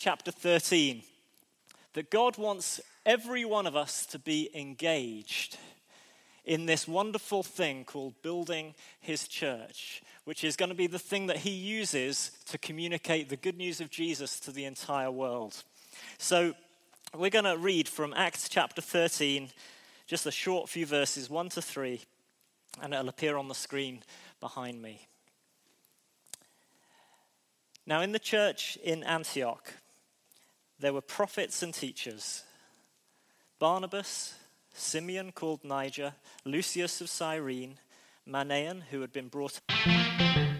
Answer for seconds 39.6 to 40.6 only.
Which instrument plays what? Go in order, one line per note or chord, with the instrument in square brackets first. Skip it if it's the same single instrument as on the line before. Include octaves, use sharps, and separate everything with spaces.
[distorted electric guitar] G3
A3
[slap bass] F3 [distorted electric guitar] A3
[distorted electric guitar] A#3
[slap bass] F3 [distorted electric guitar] C4
[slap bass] D3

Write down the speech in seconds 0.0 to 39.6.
chapter 13 that God wants every one of us to be engaged in this wonderful thing called building his church, which is going to be the thing that he uses to communicate the good news of Jesus to the entire world. So, we're going to read from Acts chapter 13, just a short few verses, 1 to 3, and it'll appear on the screen behind me. Now, in the church in Antioch, there were prophets and teachers Barnabas, Simeon called Niger, Lucius of Cyrene, Manaen, who had been brought